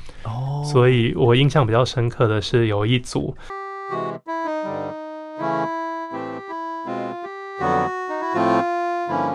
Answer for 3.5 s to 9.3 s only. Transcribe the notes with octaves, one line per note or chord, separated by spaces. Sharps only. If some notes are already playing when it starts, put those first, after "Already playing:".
Already playing: G4
C3 E3 G#3 F#4
E4
D#4
G2 D3 G3
C#3 E3 A3 C#4 E4
A2 E3 A3 C4 G4
E4
B2 G#3 C4 F4
G4
F2 D3 F#3 B3 F#4
D#4
E4
A2 F3 A3 C4 F4
G2 D3 F3 A#3 C#4 E4